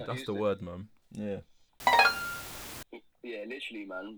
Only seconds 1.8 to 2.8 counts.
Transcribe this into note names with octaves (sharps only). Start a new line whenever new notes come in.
B5
A#5
G#5
F6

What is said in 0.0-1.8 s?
They're That's the it. word, man. Yeah.